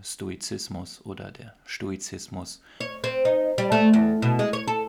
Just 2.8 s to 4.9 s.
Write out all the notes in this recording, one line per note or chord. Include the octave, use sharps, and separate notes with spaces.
C#5
C4
D#4
G3
A3
E2
B2
G#3
C#5
A4